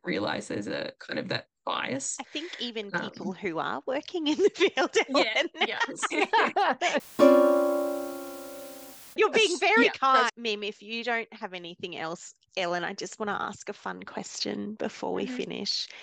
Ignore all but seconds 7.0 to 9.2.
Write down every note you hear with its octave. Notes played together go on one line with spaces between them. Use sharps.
C4 C#4 E4 F4 C#5 D5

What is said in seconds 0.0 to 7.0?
realize there's a kind of that bias. I think even people um, who are working in the field, Ellen, yeah, yes.